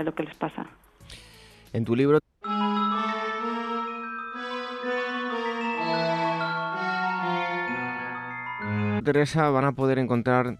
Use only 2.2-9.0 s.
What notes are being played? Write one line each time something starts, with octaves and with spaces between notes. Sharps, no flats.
G#3 G#4 E6
B5
E6
A3 A4 D6
A#6
A#6
A#3 A#4 E6
E6
E6
D#7
G6
D#6
B3 B4 G#6
C6
D#6
B3 B4 A6
C#6
C#6
A#3 A#4 D#6
B6
E7
E3 E4 A5
F#6
A5
C#6
F6
C#6
F#3 F#4 F6
F6
A#5
F3 F4 C#6
C#7
A6
B2 B3 D#7
D#7
G#6
D#6
C7
B5
G#2 G#3 F#6
D#7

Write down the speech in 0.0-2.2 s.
lo que les pasa. En tu libro,